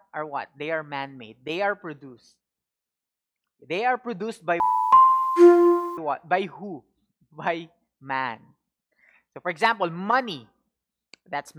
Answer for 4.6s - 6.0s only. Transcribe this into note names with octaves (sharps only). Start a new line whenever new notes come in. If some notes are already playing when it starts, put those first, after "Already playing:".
Already playing: A5 B5
C6
F4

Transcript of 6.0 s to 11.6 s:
what? By who? By man. So for example, money, that's